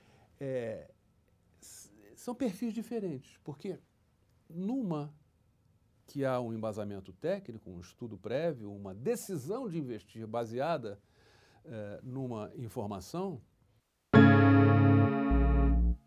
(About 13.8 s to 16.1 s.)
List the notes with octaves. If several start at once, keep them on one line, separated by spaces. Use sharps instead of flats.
G#2 C#3 A3 G#6
A#1